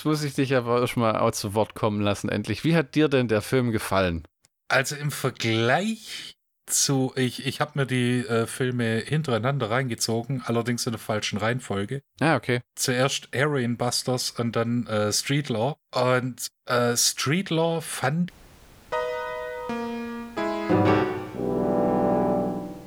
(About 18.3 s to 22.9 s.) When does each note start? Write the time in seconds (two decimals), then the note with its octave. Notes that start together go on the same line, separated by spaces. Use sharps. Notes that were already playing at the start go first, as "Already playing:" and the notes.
18.92 B4 D#5 A#5
19.69 A#3
20.37 G#3 E4 G#4
20.69 G#2 B2 G3
20.85 C#2 G4 A4 C#5 F#5
21.35 B1 D3 E3 G3